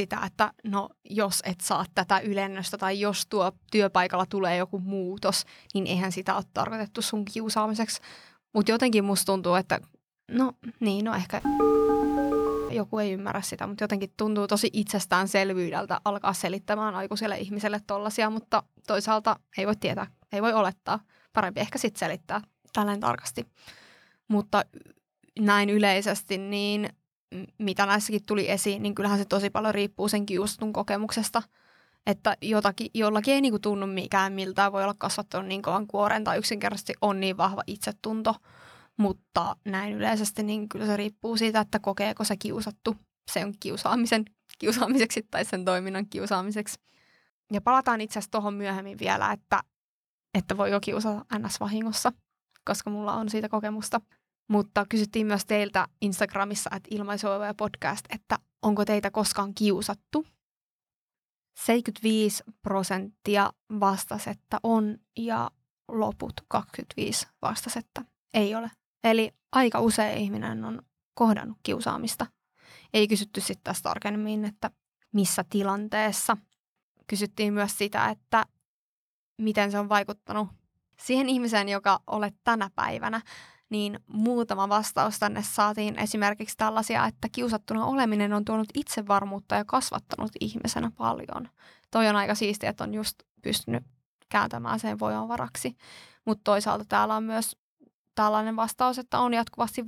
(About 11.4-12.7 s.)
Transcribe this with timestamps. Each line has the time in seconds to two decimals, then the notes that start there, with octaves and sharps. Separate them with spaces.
11.45 D4
11.60 A4
11.74 A4
11.89 D4
12.03 D4
12.17 C#5
12.32 A4
12.47 C#6